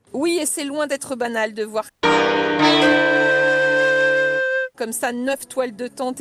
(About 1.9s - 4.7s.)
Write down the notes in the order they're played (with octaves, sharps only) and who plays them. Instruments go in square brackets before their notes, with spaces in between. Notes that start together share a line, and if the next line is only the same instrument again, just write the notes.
[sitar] E2 G2 A#4
D3 E4
[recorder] C5